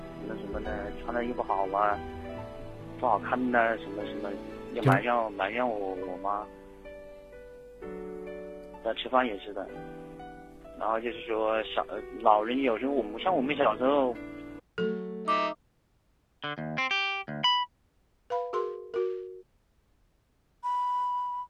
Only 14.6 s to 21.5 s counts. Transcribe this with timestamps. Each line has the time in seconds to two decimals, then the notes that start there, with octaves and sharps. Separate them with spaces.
14.78 F#3 A3 A4
15.28 D#4 E5 D6
16.44 D3
16.58 D#2
16.78 C4
16.91 G4
17.28 D2
17.44 B5
18.30 B4 F5 B5
18.53 F#4 G#4 A#4 C6
18.94 F#4 A#4
20.64 B5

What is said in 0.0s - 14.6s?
什么什么的，穿的又不好啊，不好看呐，什么什么，就埋怨埋怨我我妈。在吃饭也是的，然后就是说小老人有时候我们像我们小时候，